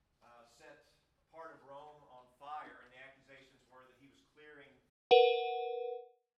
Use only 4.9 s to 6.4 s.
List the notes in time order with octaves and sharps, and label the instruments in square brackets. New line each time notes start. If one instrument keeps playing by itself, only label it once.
[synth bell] A#4 B4 F#5